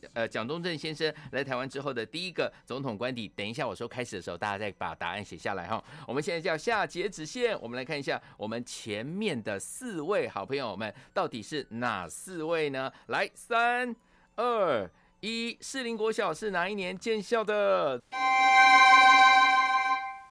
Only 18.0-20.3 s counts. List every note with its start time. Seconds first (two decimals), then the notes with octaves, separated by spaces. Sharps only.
18.18 G5 C6